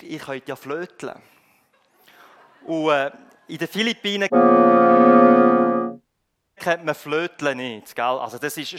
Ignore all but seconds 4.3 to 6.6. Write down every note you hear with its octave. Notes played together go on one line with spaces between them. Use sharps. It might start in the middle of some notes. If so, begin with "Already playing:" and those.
C#3 F3 A#3 B3